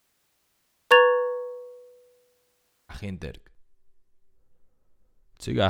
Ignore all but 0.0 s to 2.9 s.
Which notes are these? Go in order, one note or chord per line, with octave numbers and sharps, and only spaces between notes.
B4 A#5 C#6 G#6 A6 F7